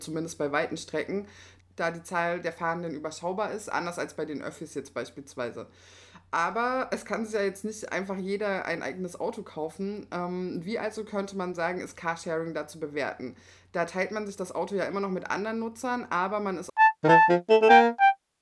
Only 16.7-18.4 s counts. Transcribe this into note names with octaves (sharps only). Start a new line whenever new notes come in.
A5
D#3
E3 A5
F3
A3
A3
A#3 G5
G5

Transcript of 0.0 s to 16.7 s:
zumindest bei weiten Strecken, da die Zahl der Fahrenden überschaubar ist, anders als bei den Öffis jetzt beispielsweise. Aber es kann sich ja jetzt nicht einfach jeder ein eigenes Auto kaufen. Ähm, wie also könnte man sagen, ist Carsharing da zu bewerten? Da teilt man sich das Auto ja immer noch mit anderen Nutzern, aber man ist